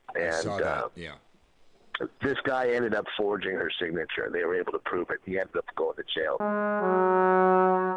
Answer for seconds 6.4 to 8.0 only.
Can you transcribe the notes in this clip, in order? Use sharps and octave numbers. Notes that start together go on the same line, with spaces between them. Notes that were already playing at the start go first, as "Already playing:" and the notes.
Already playing: G#3
F#3